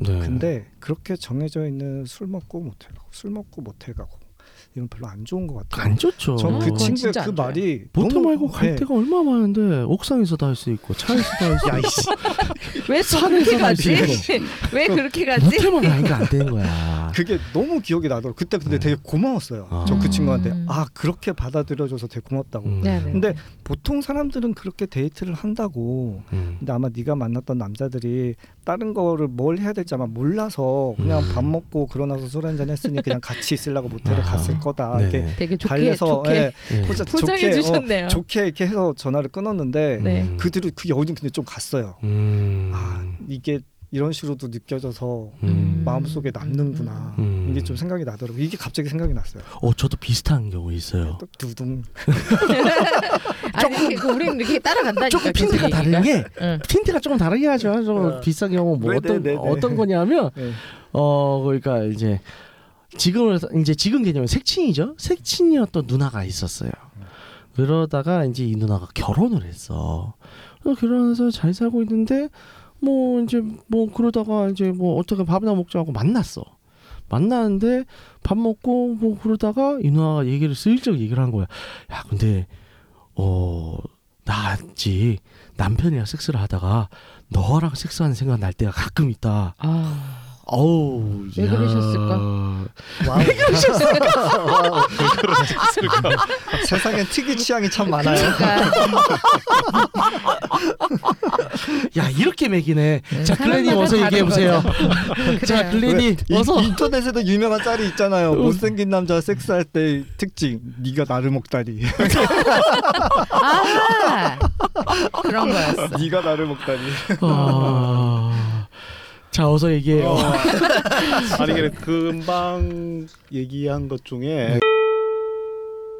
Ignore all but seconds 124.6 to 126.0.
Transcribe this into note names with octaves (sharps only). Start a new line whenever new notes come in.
A4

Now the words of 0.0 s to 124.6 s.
네. 근데 그렇게 정해져 있는 술 먹고 모텔 가고 술 먹고 모텔 가고 이건 별로 안 좋은 것 같아요. 안 좋죠. 전그 그건 친구의 그안 좋아요. 말이 모텔 너무- 말고 갈 네. 데가 얼마 많은데 옥상에서도 할수 있고 차에서도 할수 있고. 이씨. 왜또 산에서 가지? 가지. 왜 그렇게 가지? 모텔만 가니까 안 되는 거야. 그게 너무 기억이 나더라고. 그때 근데 네. 되게 고마웠어요. 아. 저그 친구한테 음. 아 그렇게 받아들여줘서 되게 고맙다고. 음. 네네. 근데 보통 사람들은 그렇게 데이트를 한다고. 음. 근데 아마 네가 만났던 남자들이 다른 거를 뭘 해야 될지 아마 몰라서 그냥 음. 밥 먹고 그러나서 술 한잔 했으니 그냥 같이 있으려고 모텔에 아. 갔을 거다. 네네. 이렇게 되게 좋게 달래서 좋게 예, 예. 포자- 포장해 좋게, 주셨네요. 어, 좋게 이렇게 해서 전화를 끊었는데 네. 음. 그 뒤로 그 여우는 근데 좀 갔어요. 음. 아 이게 이런 식으로도 느껴져서 음. 마음속에 남는구나 음. 이게 좀 생각이 나더라고 이게 갑자기 생각이 났어요 어 저도 비슷한 경우 있어요. 또 두둥 아니 그 우리는 이렇게 따라간다니까. 조금 계속 핀트가. 다른 게 응. 핀트가 조금 다르게 하죠. 좀 어. 비슷한 경우 뭐 네, 어떤 네, 네, 네. 어떤 거냐면 네. 어 그러니까 이제 지금을 이제 지금 개념은 색친이죠. 색친이었던 누나가 있었어요. 그러다가 이제 이 누나가 결혼을 했어. 그래서 결혼해서 잘 살고 있는데 뭐 이제 뭐 그러다가 이제 뭐 어떻게 밥이나 먹자 하고 만났어. 만나는데 밥 먹고 뭐 그러다가 이 누나가 얘기를 슬쩍 얘기를 한 거야. 야 근데 어 나지 남편이랑 섹스를 하다가 너랑 섹스하는 생각 날 때가 가끔 있다. 아, 어우 왜 야. 그러셨을까? wow. 세상엔 특이 취향이 참 많아요 그러니까 야 이렇게 매기네. 네, 자 글렌이 사람마다 어서 얘기해 보세요. 자 이- 어서. 인터넷에도 유명한 짤이 있잖아요 못생긴 남자 섹스할 때 특징 네가 나를 먹다니 아 그런 거였어. 네가 나를 먹다니 아... 자 어서 얘기해요. 어. 아니 그래 금방 얘기한 것 중에 네네.